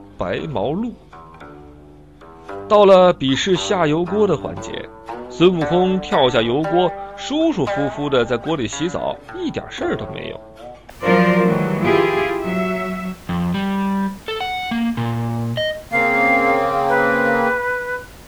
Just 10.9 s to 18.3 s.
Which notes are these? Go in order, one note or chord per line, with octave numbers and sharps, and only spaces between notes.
F3 F#3 F4 A#4 C5 D5
D#3 E3 F#3 G3 A3
E4 F4 G4 G#4
F#3 E5
F2
G3
A4
F#5
A#3
A#2
D#5
C#3 A#3 C4 F5
B4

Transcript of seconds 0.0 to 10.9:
白毛鹿。到了比试下油锅的环节，孙悟空跳下油锅，舒舒服服的在锅里洗澡，一点事儿都没有。